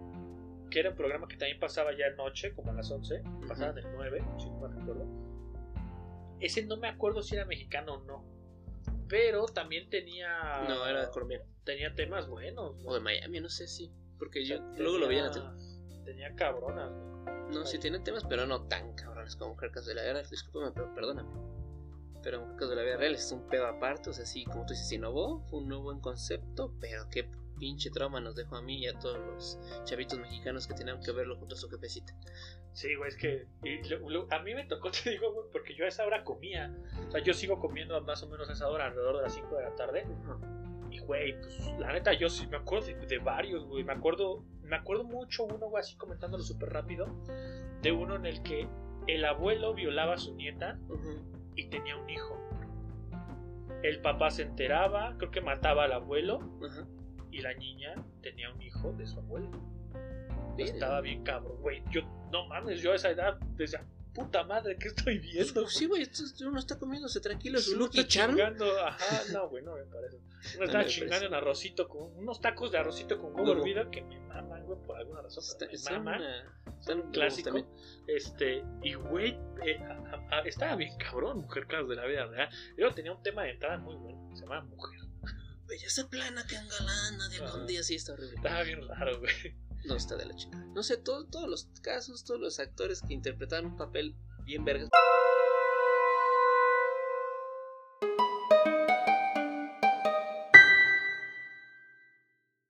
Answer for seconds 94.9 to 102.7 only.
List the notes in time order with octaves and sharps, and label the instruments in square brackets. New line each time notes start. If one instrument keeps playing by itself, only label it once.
[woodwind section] B4 [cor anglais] C5 [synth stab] F5 E6
[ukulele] G#4
B5
D#5
D#4
F#5
G5
D4
G5
D#5
[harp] G6 B6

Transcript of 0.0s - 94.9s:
que era un programa que también pasaba ya noche, como a las 11, pasaba del 9, si no me recuerdo. Ese no me acuerdo si era mexicano o no. Pero también tenía. No, era colombiano. Tenía temas buenos. O de Miami, no sé si. Porque yo Tenía- luego lo veía en la tele. Tenía cabronas, güey. No, sí tienen temas, pero no tan cabrones como Mujer Caso de la Guerra. Discúlpame, pero perdóname. Pero Mujer Caso de la Vida Real es un pedo aparte. O sea, sí, como tú dices, innovó. Fue un nuevo buen concepto. Pero qué pinche trauma nos dejó a mí y a todos los chavitos mexicanos que tenían que verlo junto a su jefecita. Sí, güey, es que y lo- lo- a mí me tocó, te digo, güey, porque yo a esa hora comía. O sea, yo sigo comiendo más o menos a esa hora, alrededor de las 5 de la tarde. Y, güey, pues la neta, yo sí me acuerdo de, de varios, güey. Me acuerdo, me acuerdo mucho uno, güey, así comentándolo súper rápido, de uno en el que el abuelo violaba a su nieta y tenía un hijo. El papá se enteraba, creo que mataba al abuelo y la niña tenía un hijo de su abuelo. Estaba bien cabrón, güey. Yo, no mames, yo a esa edad decía, puta madre, ¿qué estoy viendo? Pues sí, güey, uno está comiéndose tranquilo su Lucky está Charm. chingando, ajá, no, güey, no me parece. Uno estaba parece. chingando en arrocito con unos tacos de arrocito con huevo hervido que me maman, güey, por alguna razón. Está, está me maman, una- son un clásico. también. Este, y güey, eh, a- a- a- estaba bien cabrón, mujer claro de la vida real. Yo tenía un tema de entrada muy bueno, se llamaba mujer. Belleza plana que engalana de algún así está horrible. Estaba bien raro, güey. No está de la chica. No sé, todo- todos los casos, todos los actores que interpretaban un papel bien vergas